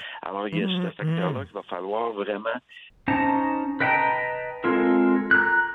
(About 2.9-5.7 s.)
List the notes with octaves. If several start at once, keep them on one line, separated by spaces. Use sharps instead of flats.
C#4 D#4 C5 A5 A#5
B4 D#5 G5 A5 A#5
G#3 C4 F4 A4 A#4
A#5 F#6